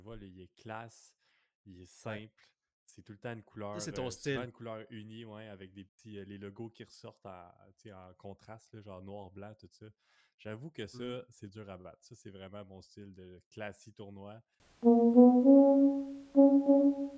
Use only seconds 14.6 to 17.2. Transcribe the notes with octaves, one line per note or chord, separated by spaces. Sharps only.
A#3
B3
C#4
C#4
C#4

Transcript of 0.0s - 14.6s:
vois, là, il est classe, il est simple. C'est tout le temps une couleur. c'est ton euh, style. une couleur unie, ouais, avec des petits. euh, les logos qui ressortent en, en contraste, là, genre noir, blanc, tout ça. J'avoue que ça, Mm. c'est dur à battre. Ça, c'est vraiment mon style de classique tournoi.